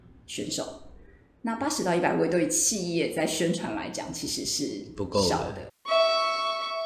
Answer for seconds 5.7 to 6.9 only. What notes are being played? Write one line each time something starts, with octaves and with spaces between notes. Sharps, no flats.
E5 C#6